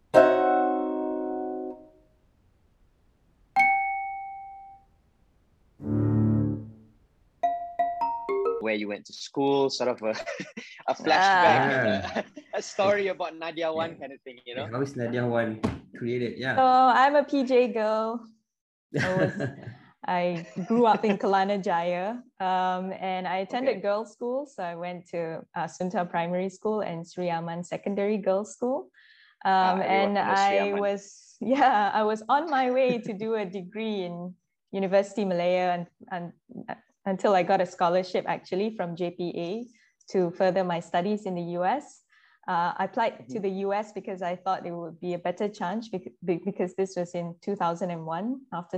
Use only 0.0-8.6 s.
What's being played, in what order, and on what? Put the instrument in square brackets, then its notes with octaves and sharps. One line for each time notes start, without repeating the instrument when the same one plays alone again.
[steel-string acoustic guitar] C4 D#4 F#4 C#5 E5 F#5
[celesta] G5 C#7
[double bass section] D2 A2
[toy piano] F5
F5
A#5
G4
A#4